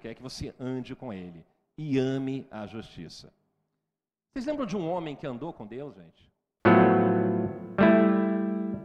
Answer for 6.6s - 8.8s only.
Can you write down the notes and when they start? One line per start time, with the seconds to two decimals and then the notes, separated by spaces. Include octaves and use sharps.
6.65 A2 F3 F#3 A3 B3
7.78 G3 A3 E4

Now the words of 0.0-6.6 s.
quer que você ande com Ele e ame a justiça. Vocês lembram de um homem que andou com Deus, gente?